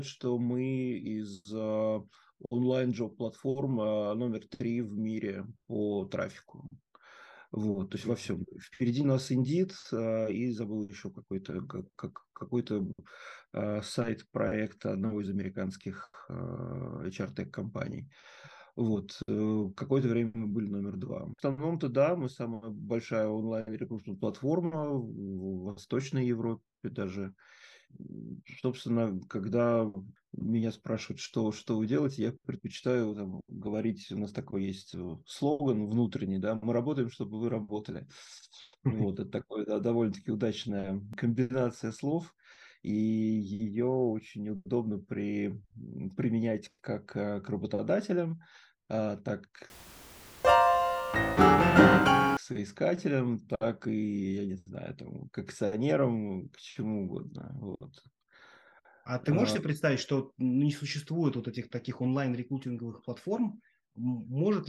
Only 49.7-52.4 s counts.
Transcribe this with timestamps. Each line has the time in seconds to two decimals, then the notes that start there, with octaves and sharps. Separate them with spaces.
50.45 C5 D5 F5 A#5
51.14 A1 A#6
51.37 E2 D3 F#3 G4 G#4 E6
51.58 F#1 F3 E7
51.76 D1 D#3 F#3 G3 C4 F6
52.05 C#3 G5 G#5 C#6 F6 F#7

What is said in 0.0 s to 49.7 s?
что мы из uh, онлайн-джоб-платформ номер три в мире по трафику. Вот, то есть во всем. Впереди нас Индит uh, и забыл еще какой-то как, какой-то uh, сайт проекта одного из американских uh, HR-тех-компаний. Вот. Э, какое-то время мы были номер два. В основном-то да, мы самая большая онлайн-рекрутинг платформа в Восточной Европе даже. Собственно, когда меня спрашивают, что, что вы делаете, я предпочитаю там, говорить, у нас такой есть э, слоган внутренний, да, мы работаем, чтобы вы работали. Вот, это такая да, довольно-таки удачная комбинация слов, и ее очень удобно при, применять как э, к работодателям, а, так к